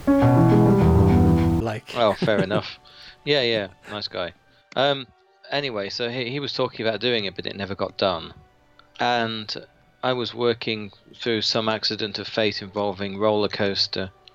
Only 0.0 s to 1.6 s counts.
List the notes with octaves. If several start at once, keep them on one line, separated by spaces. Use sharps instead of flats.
C#4
B2
E3
G#3
G3
E2
G2
B3
E3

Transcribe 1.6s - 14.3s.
like. Oh, fair enough. Yeah, yeah, nice guy. Um, anyway, so he, he was talking about doing it, but it never got done. And I was working through some accident of fate involving Roller Coaster